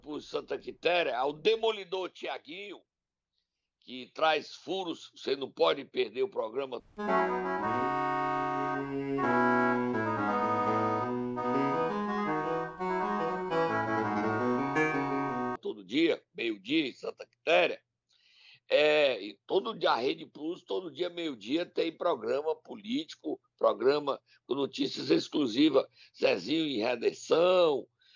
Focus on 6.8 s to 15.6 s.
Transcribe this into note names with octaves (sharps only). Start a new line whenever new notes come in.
G#3
F#3 A3 C#4
E4
B3 D#4
C#4 E4
G#2
A2 D#4 F#4
B2
C#3
F#4
B2 C#4 E4
A2 E4
D#4
G#2 C#4
B3 D#4
A2
G#2
A2
B2
B3 D#4
B2
C#3
E3
G#3
G#3 F#4
G#4
D#3 D#4 F#4
E3
F#3 F#4
E4
G#3 D#4 F#4
E3
F#3
E3 C#4 E4
A2 C#4 E4
A2 C#4 E4
A2
G#2 D#4 F#4
G#2
A2 D#4 F#4
B2
C#3
D#3
C#3
C#3
B2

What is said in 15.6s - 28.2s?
todo dia, meio-dia em Santa Quitéria. É, todo dia a Rede Plus, todo dia meio-dia tem programa político, programa com notícias exclusivas, Zezinho em redenção,